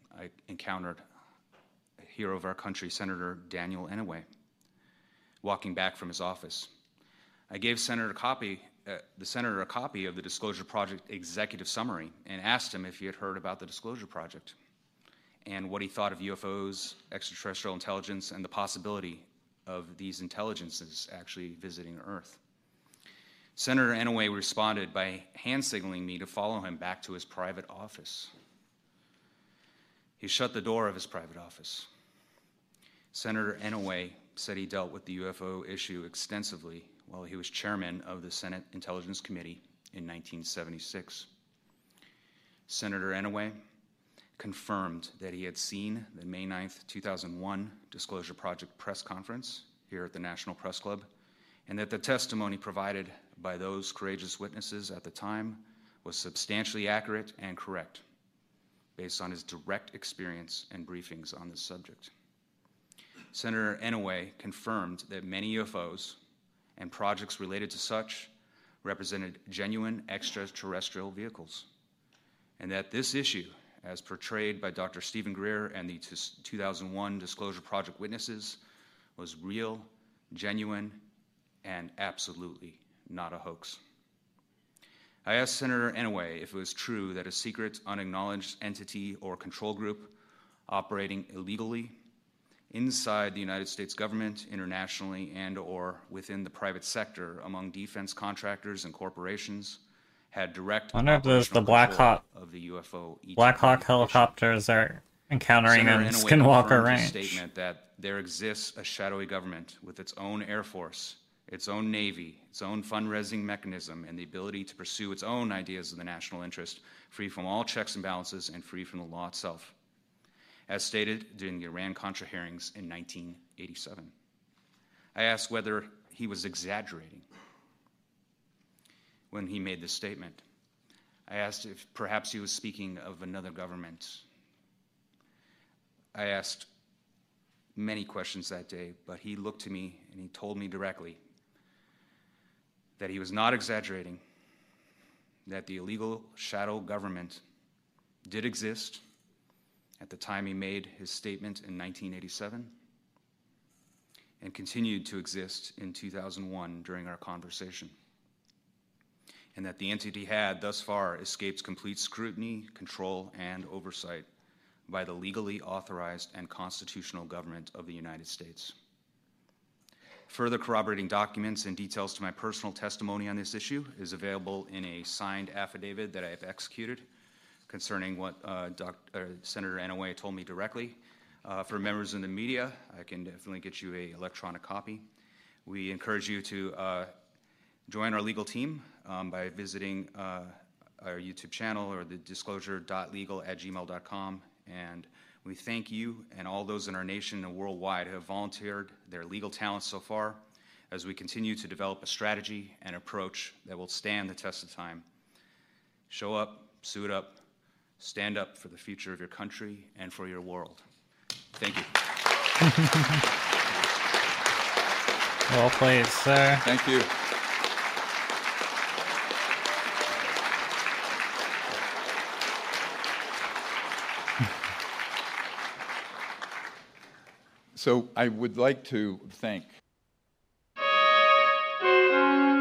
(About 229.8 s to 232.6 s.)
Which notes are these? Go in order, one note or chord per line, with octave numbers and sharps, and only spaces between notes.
C#5 D#5
F#4 C5
C#4